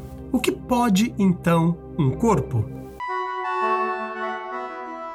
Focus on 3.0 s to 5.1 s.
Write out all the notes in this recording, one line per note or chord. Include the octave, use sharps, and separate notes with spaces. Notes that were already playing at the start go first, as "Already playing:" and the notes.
Already playing: B5
F#4
F#4
F#4 A5
A3
A3
A3
F#4 F#5
E5
F#5
F#4
B3 E5
E4
E4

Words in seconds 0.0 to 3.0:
O que pode então um corpo?